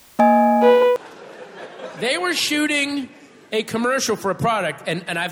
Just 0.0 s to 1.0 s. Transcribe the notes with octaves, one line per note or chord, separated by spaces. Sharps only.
A#3 D#5 G#5
B4